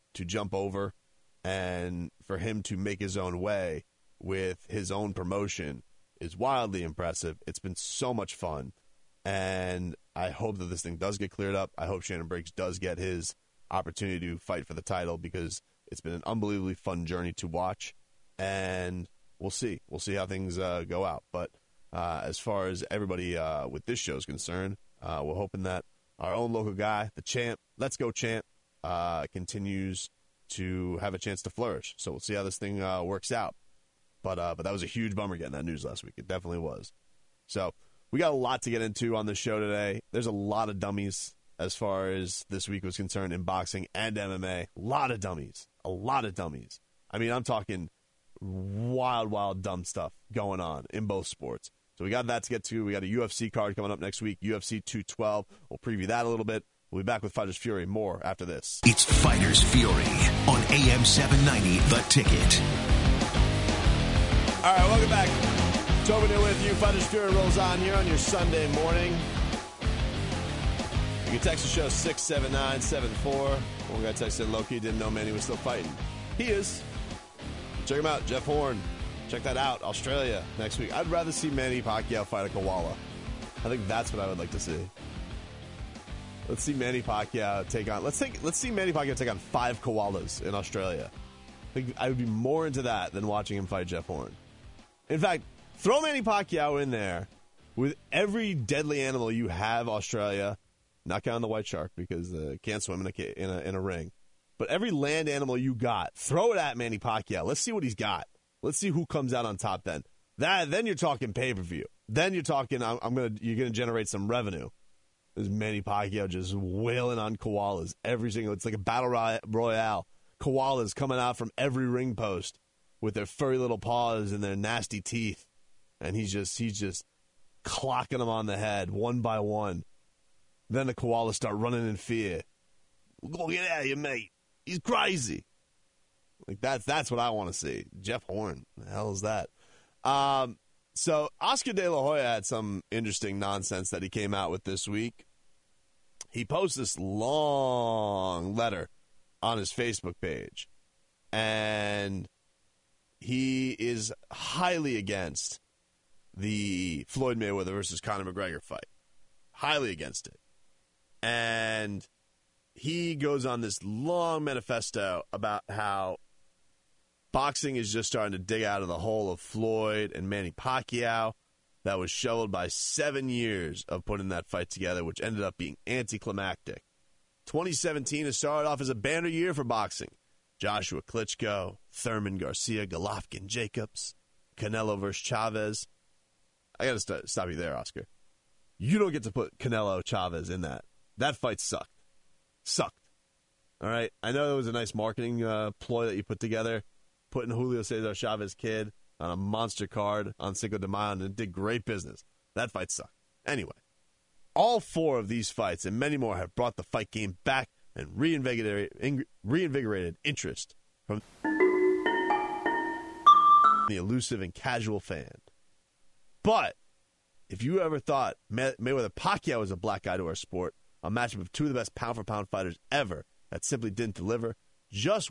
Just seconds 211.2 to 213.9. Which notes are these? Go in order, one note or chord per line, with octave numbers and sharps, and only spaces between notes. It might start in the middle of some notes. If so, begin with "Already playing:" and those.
D#4
F#4
E4
G#5
E4
D6
E6